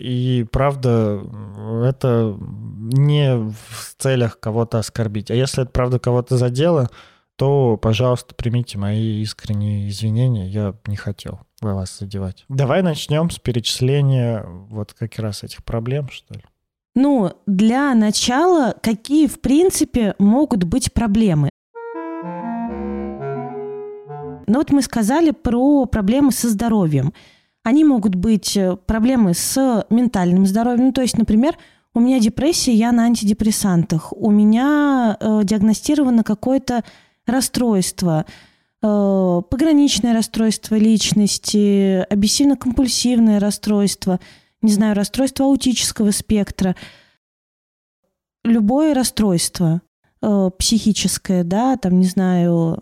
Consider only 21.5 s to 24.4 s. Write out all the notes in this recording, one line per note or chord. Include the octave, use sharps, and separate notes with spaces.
A#4
E4
F3
A#3
C#2
C#3
B3
G#4
D3
F2